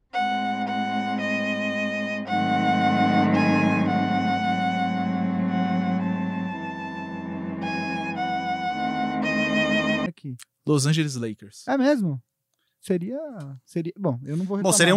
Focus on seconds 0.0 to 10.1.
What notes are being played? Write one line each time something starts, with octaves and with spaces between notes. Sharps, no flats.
A2 G#3 C4 F#5
F#5
D#5
G#2 D#3 F#3 A3 C4 F#5
G#5
F#5
G#2 F#3 A3 C4
F#5
A5
F#2 E3 G#3 C4
G#5
F#5
E2 D#3 A3 C4
D#5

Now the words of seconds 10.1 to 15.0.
aqui? Los Angeles Lakers. É mesmo? Seria, seria. Bom, eu não vou Bom, reclamar. seria